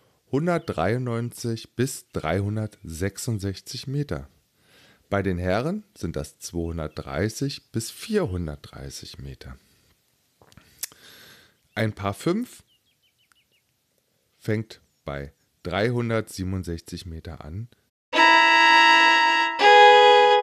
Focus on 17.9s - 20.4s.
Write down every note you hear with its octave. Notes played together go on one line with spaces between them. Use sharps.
E4 A#5
G#4 B4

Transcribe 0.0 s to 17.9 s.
193 bis 366 Meter. Bei den Herren sind das 230 bis 430 Meter. Ein Paar 5 fängt bei 367 Meter an,